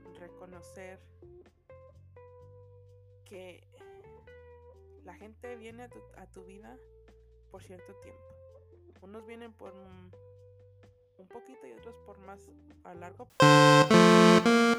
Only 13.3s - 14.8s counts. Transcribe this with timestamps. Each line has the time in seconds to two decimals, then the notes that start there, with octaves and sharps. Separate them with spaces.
13.40 D3 C5
13.90 F3 A3
14.45 A#3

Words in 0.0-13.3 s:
reconocer que la gente viene a tu, a tu vida por cierto tiempo. Unos vienen por un, poquito y otros por más a largo